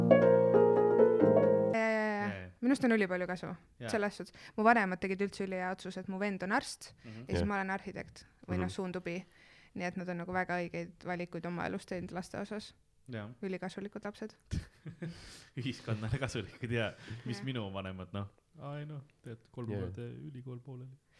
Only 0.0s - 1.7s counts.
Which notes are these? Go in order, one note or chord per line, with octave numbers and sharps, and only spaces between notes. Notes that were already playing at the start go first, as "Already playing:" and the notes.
Already playing: A#2 F3 A#3
C#5
A#4 C5
G#4 A#4
G#4 A#4
A#4
A4 B4
A2 E3 G#3 A#4 C5
C#5
A#4 C5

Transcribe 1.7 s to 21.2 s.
ja, ja, ja jaa. minust on ülipalju kasu selles suhtes. mu vanemad tegid üldse ülihea otsuse, et mu vend on arst Mhm. ja siis Jah. ma olen arhitekt või noh, Mhm. suundubi. nii et nad on nagu väga õigeid valikuid oma elus teinud laste osas, ülikasulikud lapsed. ühiskonnale kasulikud ja mis Jah. minu vanemad, noh, ai noh, tead, kolm aastat ülikool pooleli.